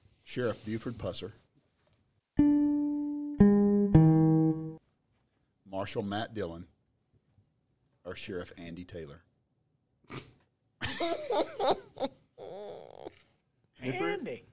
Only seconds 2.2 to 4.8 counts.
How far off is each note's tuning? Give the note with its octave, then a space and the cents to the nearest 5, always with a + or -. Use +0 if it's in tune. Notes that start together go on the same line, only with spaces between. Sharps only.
D4 -5
G#3 -35
D#3 +40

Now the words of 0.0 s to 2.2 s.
Sheriff Buford Pusser,